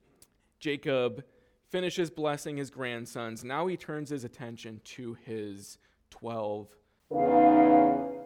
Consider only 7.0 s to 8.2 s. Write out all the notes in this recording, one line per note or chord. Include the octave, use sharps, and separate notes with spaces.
E2 C#3 D#4 B4 F5